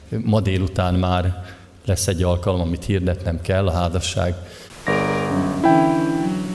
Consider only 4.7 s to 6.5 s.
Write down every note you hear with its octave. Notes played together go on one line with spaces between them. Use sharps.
G1 G#4 A#4 D5 A#6
F#2
D3 E3 C#4 E4 G5
F#3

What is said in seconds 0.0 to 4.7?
ma délután már lesz egy alkalom, amit hirdetnem kell, a házasság